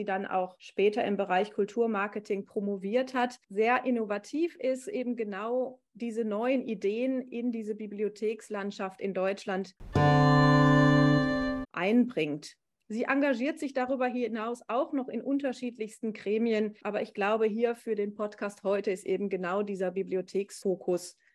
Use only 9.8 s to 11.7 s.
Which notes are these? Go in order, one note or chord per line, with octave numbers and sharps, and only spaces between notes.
D3 C4 D5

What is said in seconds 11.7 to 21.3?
einbringt. Sie engagiert sich darüber hinaus auch noch in unterschiedlichsten Gremien. Aber ich glaube, hier für den Podcast heute ist eben genau dieser Bibliotheksfokus